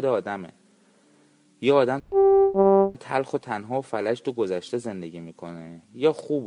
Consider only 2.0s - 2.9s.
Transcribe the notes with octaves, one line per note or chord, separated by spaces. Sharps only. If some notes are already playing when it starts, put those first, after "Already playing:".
G4
G3